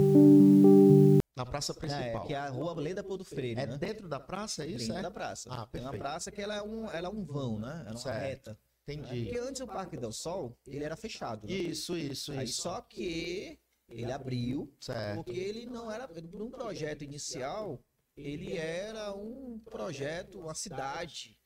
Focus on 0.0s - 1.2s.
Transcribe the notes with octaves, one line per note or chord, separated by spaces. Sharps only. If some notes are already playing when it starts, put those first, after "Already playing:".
Already playing: D3 G3 G4
D4
G3
G4
D3